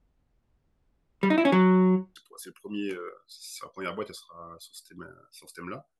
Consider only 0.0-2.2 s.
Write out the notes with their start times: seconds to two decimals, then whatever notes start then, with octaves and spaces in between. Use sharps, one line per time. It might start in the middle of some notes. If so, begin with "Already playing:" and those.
1.23 G3
1.30 D#4
1.38 E4
1.45 C#4
1.52 F#3